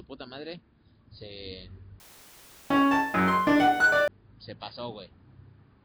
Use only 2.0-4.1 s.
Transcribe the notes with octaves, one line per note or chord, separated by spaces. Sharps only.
C#4
A5
F#2
C6
D4
F#5
F#6
D5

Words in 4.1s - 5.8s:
se pasó güey